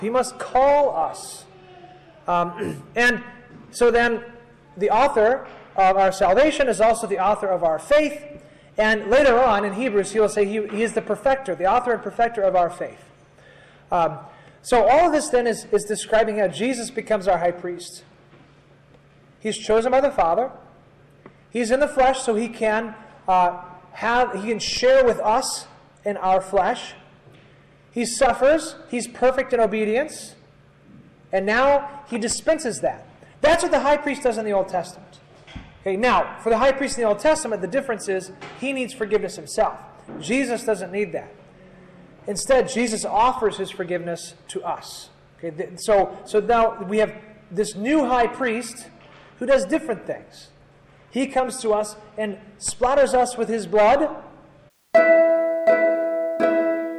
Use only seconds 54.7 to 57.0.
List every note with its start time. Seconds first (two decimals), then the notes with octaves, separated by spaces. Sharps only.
54.94 E4 B4 E5
55.67 E4 B4 E5
56.40 E4 B4 E5